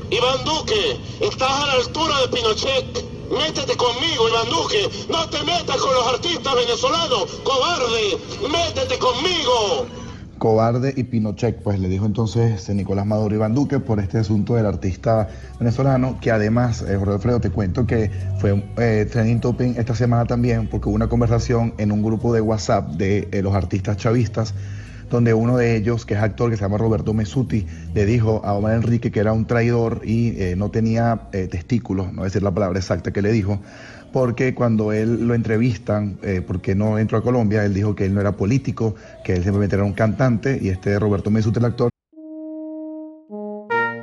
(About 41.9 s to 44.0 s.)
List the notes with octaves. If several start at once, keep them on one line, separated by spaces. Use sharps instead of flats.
D#4
G#3
A#2 A#4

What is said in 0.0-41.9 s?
Iván Duque, estás a la altura de Pinochet. Métete conmigo, Iván Duque. No te metas con los artistas venezolanos. Cobarde, métete conmigo. cobarde y Pinochet, pues le dijo entonces eh, Nicolás Maduro Iván Duque por este asunto del artista venezolano, que además, eh, Jorge Alfredo, te cuento que fue eh, trending topic esta semana también, porque hubo una conversación en un grupo de WhatsApp de eh, los artistas chavistas, donde uno de ellos, que es actor, que se llama Roberto Mesuti, le dijo a Omar Enrique que era un traidor y eh, no tenía eh, testículos, no voy a decir la palabra exacta que le dijo, porque cuando él lo entrevistan, eh, porque no entró a Colombia, él dijo que él no era político, que él simplemente era un cantante, y este Roberto Mesut, el actor,